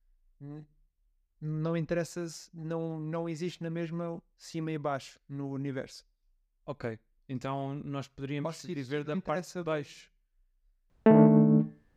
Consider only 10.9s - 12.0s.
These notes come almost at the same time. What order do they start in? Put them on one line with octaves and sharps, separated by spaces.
A3 D#3 D4